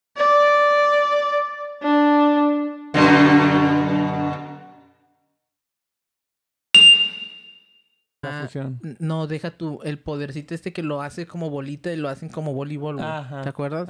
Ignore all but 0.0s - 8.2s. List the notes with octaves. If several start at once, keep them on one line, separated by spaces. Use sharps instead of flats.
D5
D4
F#2 B2 D3
F7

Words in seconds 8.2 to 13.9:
La fusión. No, deja tu... El podercito este que lo hace como bolita y lo hacen como voleibol, güey. Ajá. ¿Te acuerdas?